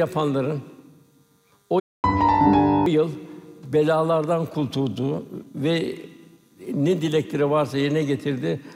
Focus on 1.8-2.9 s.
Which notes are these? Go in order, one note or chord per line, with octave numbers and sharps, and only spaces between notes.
G2 B5
A#5
A5
D3
G3
G#5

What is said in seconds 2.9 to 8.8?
yıl belalardan kurtulduğu ve ne dilekleri varsa yerine getirdi